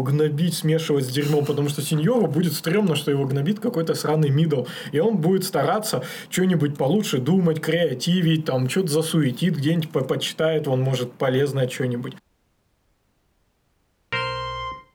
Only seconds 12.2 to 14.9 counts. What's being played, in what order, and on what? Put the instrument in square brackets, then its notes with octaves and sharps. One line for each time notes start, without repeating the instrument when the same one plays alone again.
[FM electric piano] B1 [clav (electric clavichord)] A#4 C5 [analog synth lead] C6